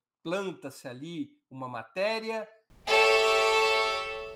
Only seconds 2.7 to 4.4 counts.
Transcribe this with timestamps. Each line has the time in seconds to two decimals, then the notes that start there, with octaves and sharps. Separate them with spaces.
2.88 G4 A4 C#5 E5